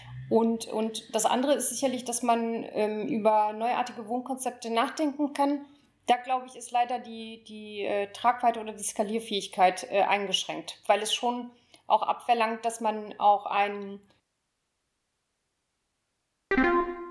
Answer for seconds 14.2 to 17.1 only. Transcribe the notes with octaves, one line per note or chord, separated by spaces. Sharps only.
G4
C4
F4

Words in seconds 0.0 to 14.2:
und, und das andere ist sicherlich, dass man ähm, über neuartige Wohnkonzepte nachdenken kann. Da glaube ich, ist leider die, die äh, Tragweite oder die Skalierfähigkeit äh, eingeschränkt, weil es schon auch abverlangt, dass man auch ein,